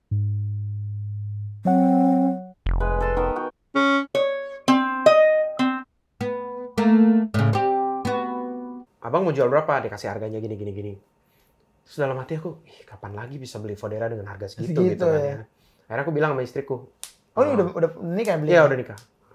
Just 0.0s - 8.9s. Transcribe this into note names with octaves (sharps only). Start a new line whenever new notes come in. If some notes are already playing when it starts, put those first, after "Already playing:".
G#2
F#3 C4 C#5 F#5
F1
G#3 B4
A4 A5 C6
D#3 B3 A#4
F#4 G5
C#4
C#5
C4
D#5
C4
B3
A3 A#3
A2 C#3
C4 G4
B3 F#4